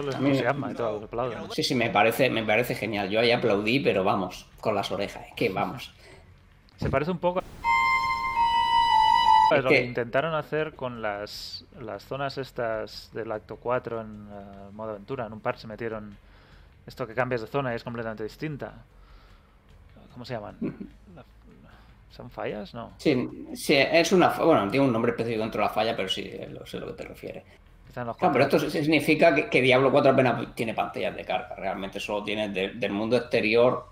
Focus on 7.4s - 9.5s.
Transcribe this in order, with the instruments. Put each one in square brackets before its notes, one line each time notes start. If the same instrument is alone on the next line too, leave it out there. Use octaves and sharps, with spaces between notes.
[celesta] A#5 [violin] C6
[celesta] A#5 [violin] B5
[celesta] A#5
A#5
A5
A#5
A5